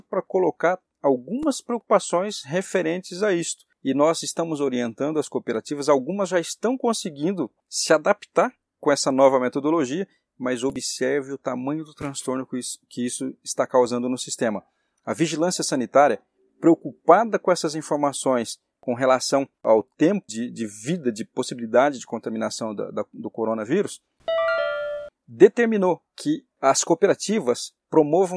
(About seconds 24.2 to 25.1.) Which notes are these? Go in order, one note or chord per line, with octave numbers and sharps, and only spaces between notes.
E5
D6
F6
D5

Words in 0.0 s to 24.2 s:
para colocar algumas preocupações referentes a isto. E nós estamos orientando as cooperativas, algumas já estão conseguindo se adaptar com essa nova metodologia, mas observe o tamanho do transtorno que isso, que isso está causando no sistema. A vigilância sanitária, preocupada com essas informações com relação ao tempo de, de vida, de possibilidade de contaminação da, da, do coronavírus,